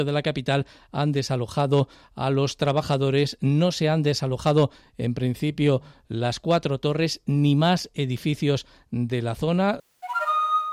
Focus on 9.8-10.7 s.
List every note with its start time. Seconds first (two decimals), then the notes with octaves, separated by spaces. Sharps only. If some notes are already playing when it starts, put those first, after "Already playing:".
10.03 F#5
10.09 B5
10.14 F6
10.20 D#5
10.26 D#6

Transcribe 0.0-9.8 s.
de la capital han desalojado a los trabajadores. No se han desalojado en principio las cuatro torres ni más edificios de la zona,